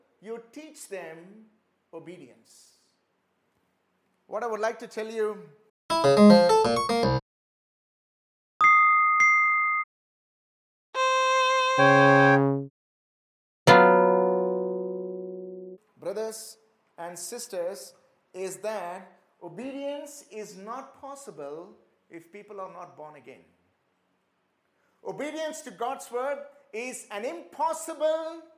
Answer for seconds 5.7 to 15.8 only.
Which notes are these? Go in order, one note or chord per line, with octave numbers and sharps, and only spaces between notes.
E4
C#3
G#3
F3
A4
A#2
C#6
A#3
C2
D#6 C7
C7
C5
C#3 C#5 G5
F#3 B3 F4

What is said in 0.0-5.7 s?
you teach them obedience. What I would like to tell you,